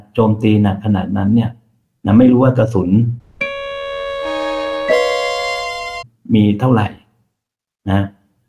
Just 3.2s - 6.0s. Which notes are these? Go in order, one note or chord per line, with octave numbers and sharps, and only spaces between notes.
C#5 D7
D#4 G#5
B4 D#5 F5 C6 B6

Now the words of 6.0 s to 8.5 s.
มีเท่าไหร่นะ